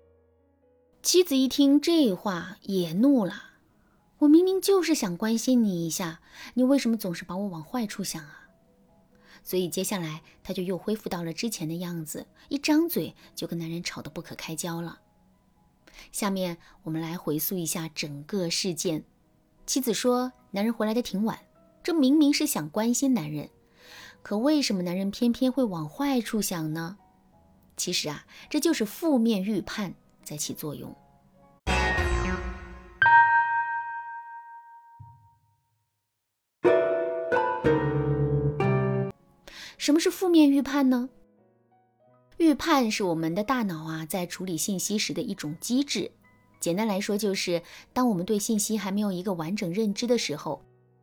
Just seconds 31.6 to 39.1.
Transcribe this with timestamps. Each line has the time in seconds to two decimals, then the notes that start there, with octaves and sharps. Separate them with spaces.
31.67 C2 G#2 F#3 A#3
31.97 E2 F4
32.11 A#1
32.25 F#3
33.02 A#5 G6
36.65 F4 F#4 A#4 B4 D5 E5
37.32 B4 C5 F#5 A5 B5
37.64 C#2 D3 D#4 A#4 C5
38.60 C3 G3 G4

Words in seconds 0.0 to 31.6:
妻子一听这话也怒了：“我明明就是想关心你一下，你为什么总是把我往坏处想啊？”所以接下来他就又恢复到了之前的样子，一张嘴就跟男人吵得不可开交了。下面我们来回溯一下整个事件。妻子说：“男人回来的挺晚，这明明是想关心男人，可为什么男人偏偏会往坏处想呢？”其实啊，这就是负面预判在起作用。